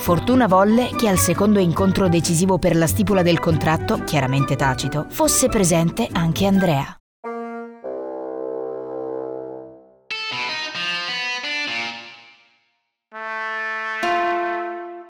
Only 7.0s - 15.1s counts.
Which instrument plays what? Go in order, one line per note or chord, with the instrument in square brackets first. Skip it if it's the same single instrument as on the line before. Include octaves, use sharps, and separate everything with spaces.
[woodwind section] A#3
C2
[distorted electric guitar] A4
B2
D#4
F3
B3
D4
A#2
[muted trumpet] A3
[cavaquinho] F4